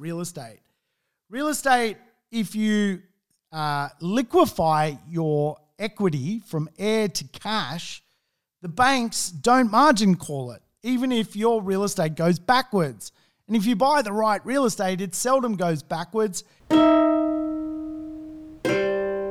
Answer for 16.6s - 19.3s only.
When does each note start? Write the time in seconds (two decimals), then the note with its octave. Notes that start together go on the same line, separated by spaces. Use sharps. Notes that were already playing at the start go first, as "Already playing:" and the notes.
16.71 D#4 E5
18.65 G3 C5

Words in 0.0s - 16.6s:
real estate. Real estate, if you uh, liquefy your equity from air to cash, the banks don't margin call it, even if your real estate goes backwards. And if you buy the right real estate, it seldom goes backwards.